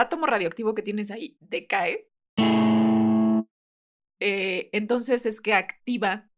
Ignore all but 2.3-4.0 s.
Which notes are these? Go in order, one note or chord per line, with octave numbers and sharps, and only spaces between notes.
A3 E4 G#4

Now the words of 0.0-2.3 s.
átomo radioactivo que tienes ahí decae,